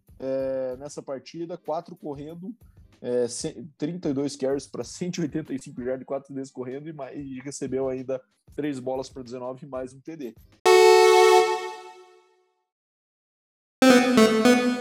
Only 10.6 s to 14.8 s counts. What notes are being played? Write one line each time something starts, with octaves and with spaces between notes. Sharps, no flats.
F#4 A4
C4
B3
A3
B3